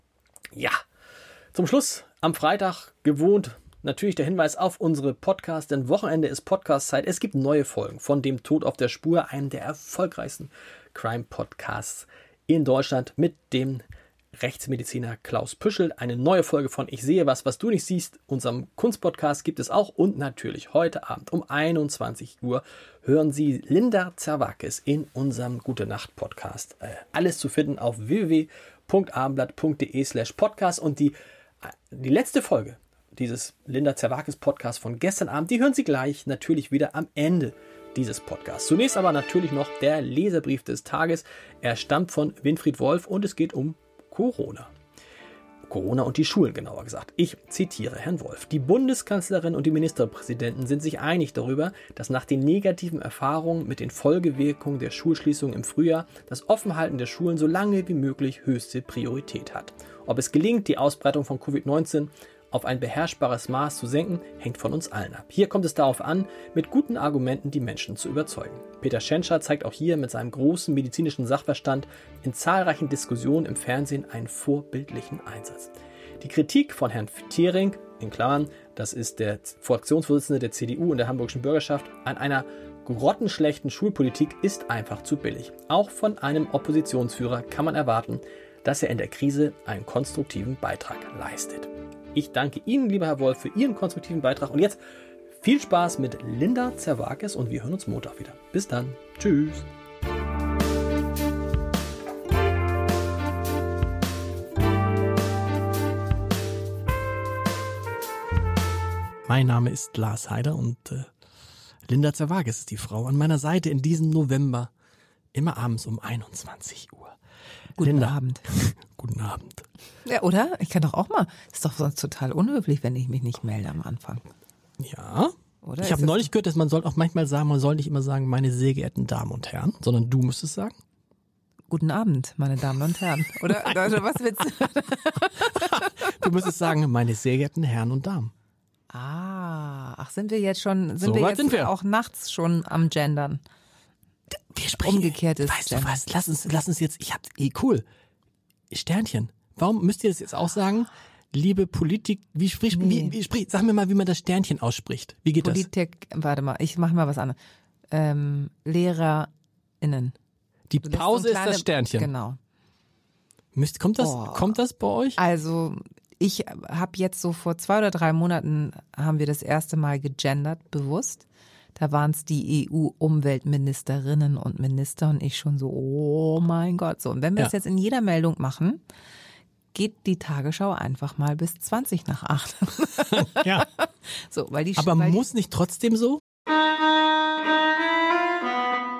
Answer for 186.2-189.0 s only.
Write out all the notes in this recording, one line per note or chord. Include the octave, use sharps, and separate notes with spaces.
D#4
D#4
D#4
E4
F4
B3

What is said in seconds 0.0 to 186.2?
Ja, zum Schluss am Freitag gewohnt natürlich der Hinweis auf unsere Podcast, denn Wochenende ist Podcast-Zeit. Es gibt neue Folgen von dem Tod auf der Spur, einem der erfolgreichsten Crime-Podcasts in Deutschland mit dem Rechtsmediziner Klaus Püschel. Eine neue Folge von Ich sehe was, was du nicht siehst. Unserem Kunstpodcast gibt es auch. Und natürlich heute Abend um 21 Uhr hören Sie Linda Zerwakis in unserem Gute Nacht Podcast. Äh, alles zu finden auf www.abendblatt.de slash podcast. Und die, äh, die letzte Folge dieses Linda Zerwakis Podcast von gestern Abend, die hören Sie gleich natürlich wieder am Ende dieses Podcasts. Zunächst aber natürlich noch der Leserbrief des Tages. Er stammt von Winfried Wolf und es geht um Corona. Corona und die Schulen genauer gesagt. Ich zitiere Herrn Wolf. Die Bundeskanzlerin und die Ministerpräsidenten sind sich einig darüber, dass nach den negativen Erfahrungen mit den Folgewirkungen der Schulschließung im Frühjahr das Offenhalten der Schulen so lange wie möglich höchste Priorität hat. Ob es gelingt, die Ausbreitung von Covid-19 auf ein beherrschbares Maß zu senken, hängt von uns allen ab. Hier kommt es darauf an, mit guten Argumenten die Menschen zu überzeugen. Peter Schenscher zeigt auch hier mit seinem großen medizinischen Sachverstand in zahlreichen Diskussionen im Fernsehen einen vorbildlichen Einsatz. Die Kritik von Herrn Thiering, in Klammern, das ist der Fraktionsvorsitzende der CDU und der hamburgischen Bürgerschaft, an einer grottenschlechten Schulpolitik ist einfach zu billig. Auch von einem Oppositionsführer kann man erwarten, dass er in der Krise einen konstruktiven Beitrag leistet. Ich danke Ihnen, lieber Herr Wolf, für Ihren konstruktiven Beitrag. Und jetzt viel Spaß mit Linda Zerwakis und wir hören uns Montag wieder. Bis dann. Tschüss. Mein Name ist Lars Heider und äh, Linda Zerwakis ist die Frau an meiner Seite in diesem November, immer abends um 21 Uhr. Guten Linda. Abend. Guten Abend. Ja, oder? Ich kann doch auch mal. Ist doch sonst total unhöflich, wenn ich mich nicht melde am Anfang. Ja. Oder? Ich habe neulich gehört, dass man soll auch manchmal sagen, man soll nicht immer sagen, meine sehr geehrten Damen und Herren, sondern du musst es sagen. Guten Abend, meine Damen und Herren. Oder, oder was willst du? du müsstest sagen, meine sehr geehrten Herren und Damen. Ah, ach, sind wir jetzt schon, sind so wir jetzt sind wir. auch nachts schon am Gendern? Wir sprechen. Umgekehrt ist. Weißt du was? Lass uns, lass uns jetzt, ich hab, eh, cool. Sternchen. Warum müsst ihr das jetzt auch sagen? Liebe Politik, wie spricht, nee. wie, wie spricht, sag mir mal, wie man das Sternchen ausspricht. Wie geht Politik, das? warte mal, ich mach mal was anderes. Ähm, LehrerInnen. Die Pause so kleine, ist das Sternchen. Genau. Müsst, kommt das, oh. kommt das bei euch? Also, ich habe jetzt so vor zwei oder drei Monaten haben wir das erste Mal gegendert, bewusst. Da waren es die EU-Umweltministerinnen und Minister und ich schon so, oh mein Gott. So, und wenn wir ja. das jetzt in jeder Meldung machen, geht die Tagesschau einfach mal bis 20 nach 8. Ja. so, weil die Aber weil muss nicht trotzdem so?